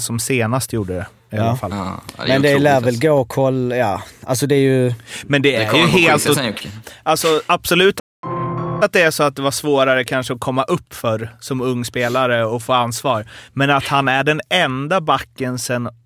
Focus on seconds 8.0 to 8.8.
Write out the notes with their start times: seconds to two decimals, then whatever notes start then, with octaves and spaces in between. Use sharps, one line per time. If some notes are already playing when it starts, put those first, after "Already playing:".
8.23 E1 E2 C3 F3 C6
8.58 C3 F3 C#6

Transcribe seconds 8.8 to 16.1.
att det är så att det var svårare kanske att komma upp för som ung spelare och få ansvar. Men att han är den enda backen sedan